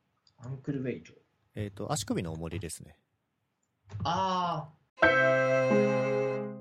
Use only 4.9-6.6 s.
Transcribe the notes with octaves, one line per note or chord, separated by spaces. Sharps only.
C3 C5 E5 G6 C#7
G#3